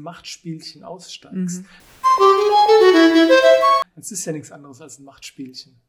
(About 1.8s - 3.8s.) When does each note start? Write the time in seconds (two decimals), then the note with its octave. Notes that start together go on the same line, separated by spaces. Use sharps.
2.04 C6
2.19 G4
2.37 G#4
2.51 G#5
2.67 A4
2.80 F#4
2.93 E4
3.14 E4
3.29 C5
3.43 E5
3.62 C#6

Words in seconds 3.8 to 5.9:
es ist ja nichts anderes als ein Machtspielchen.